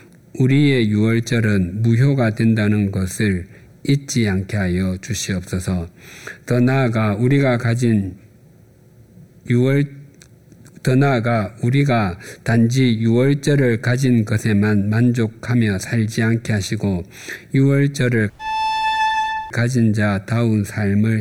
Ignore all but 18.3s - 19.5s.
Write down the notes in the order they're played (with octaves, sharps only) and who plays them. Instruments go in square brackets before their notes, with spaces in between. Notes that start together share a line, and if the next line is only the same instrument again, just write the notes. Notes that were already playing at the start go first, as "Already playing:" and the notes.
[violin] A5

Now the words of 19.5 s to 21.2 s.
가진 자다운 삶을